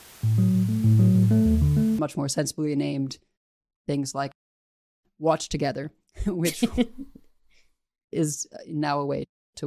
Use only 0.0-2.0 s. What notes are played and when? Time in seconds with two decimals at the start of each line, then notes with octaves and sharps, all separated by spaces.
0.23 A2
0.38 F#3
0.54 A2
0.69 A3
0.84 A2
0.99 F#3
1.15 A2
1.31 A3
1.45 D#2
1.62 D3
1.77 A3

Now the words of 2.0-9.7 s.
much more sensibly named things like Watch Together, which is now a way to